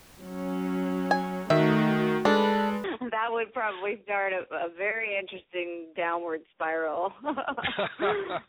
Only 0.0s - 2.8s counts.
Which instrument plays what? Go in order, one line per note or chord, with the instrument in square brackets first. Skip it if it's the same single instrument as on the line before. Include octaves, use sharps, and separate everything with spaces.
[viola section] F#3 C#4
[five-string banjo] G#5
[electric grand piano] D#3 [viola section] A3 D#4 F#4 [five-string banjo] E5
[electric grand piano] G#3 A4 [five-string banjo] D4 [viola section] B4